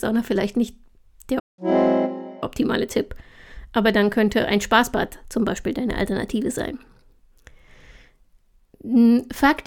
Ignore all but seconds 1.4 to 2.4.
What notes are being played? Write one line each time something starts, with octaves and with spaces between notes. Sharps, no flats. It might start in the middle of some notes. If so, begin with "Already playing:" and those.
F#3 G#3 C4 E4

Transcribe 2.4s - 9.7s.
optimale Tipp. Aber dann könnte ein Spaßbad zum Beispiel deine Alternative sein. Fakt